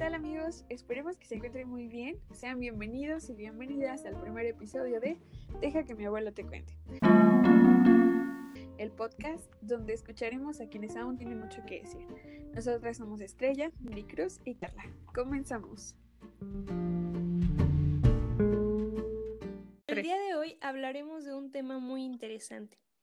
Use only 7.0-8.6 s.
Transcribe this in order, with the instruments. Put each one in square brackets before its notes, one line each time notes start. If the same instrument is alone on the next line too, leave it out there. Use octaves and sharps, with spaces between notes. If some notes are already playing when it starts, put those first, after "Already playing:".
[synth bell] E3 G3 C4 F4 [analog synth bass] A3
[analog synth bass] B3
[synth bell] F#3 A3 C#4 F4 [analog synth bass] A#3
[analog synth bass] B3
[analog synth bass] A#3 [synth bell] C#4 F4